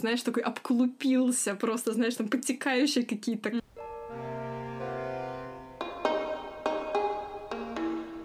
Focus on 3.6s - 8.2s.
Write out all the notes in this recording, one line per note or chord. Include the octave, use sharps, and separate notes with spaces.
A#4 D5 A5
C3 A#3
F4 B4 C5 F#5
F4
D#4
D#4
G#4
A#3
E3